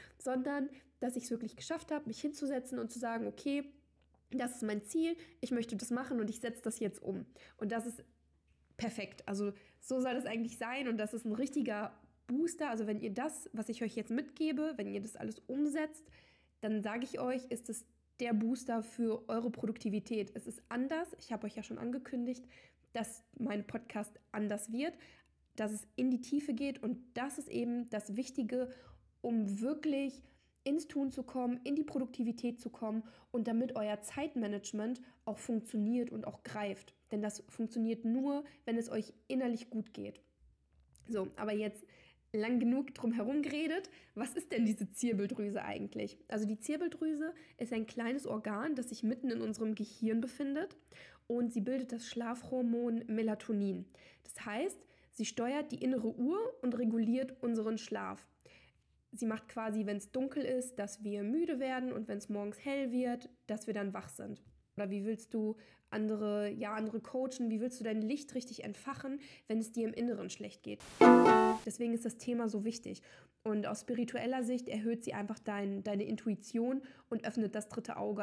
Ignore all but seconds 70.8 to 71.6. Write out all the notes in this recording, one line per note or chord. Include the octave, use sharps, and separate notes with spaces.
F3 B3 D4 F4 A4
A3 F#4 A4